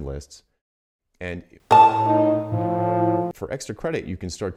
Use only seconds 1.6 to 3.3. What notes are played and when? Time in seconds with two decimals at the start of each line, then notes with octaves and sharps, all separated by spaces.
1.71 A2 A#4 A5
2.06 D#4
2.52 A2 F3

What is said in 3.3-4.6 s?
for extra credit, you can start